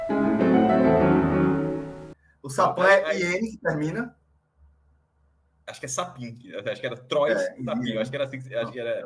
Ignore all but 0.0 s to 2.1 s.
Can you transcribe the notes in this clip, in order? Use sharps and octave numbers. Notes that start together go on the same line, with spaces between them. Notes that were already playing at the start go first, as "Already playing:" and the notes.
Already playing: E5
C#3 G#3
A2
F#3 A3 C4
A2 F#5
F#3 A3 C4 E5
C5
E2 A4
D#3 F#3 C#4
E2
D#3 F#3 C#4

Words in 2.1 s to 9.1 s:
O Sapão é IN que termina? Acho que é Sapim, acho que era Troy é, Sapim, acho que era assim, acho que era...